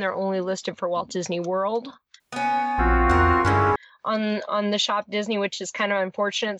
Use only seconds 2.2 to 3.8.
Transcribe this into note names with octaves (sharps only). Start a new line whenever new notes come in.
B3 C#4
A#1 C4 F4 F#4
E2 A#4 F#5
G2 D3 G3 G#3 C#4 E4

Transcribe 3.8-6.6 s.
on on the shop Disney, which is kind of unfortunate.